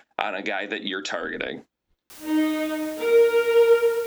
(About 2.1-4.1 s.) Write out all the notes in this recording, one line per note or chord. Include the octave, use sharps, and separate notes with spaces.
D#4
A#4